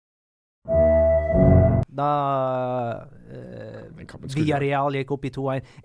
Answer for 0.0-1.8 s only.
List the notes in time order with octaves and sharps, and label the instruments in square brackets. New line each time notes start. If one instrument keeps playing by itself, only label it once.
[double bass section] D#2 [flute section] E5
[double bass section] F#1 F2 A#2